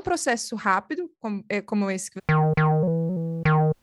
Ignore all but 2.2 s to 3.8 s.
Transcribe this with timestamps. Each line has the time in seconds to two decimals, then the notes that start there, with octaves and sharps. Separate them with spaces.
2.29 D#3
2.57 D#3
2.83 F#3
2.87 E3
3.09 F#3
3.16 E3
3.45 D#3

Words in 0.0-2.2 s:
processo rápido, como, é, como esse que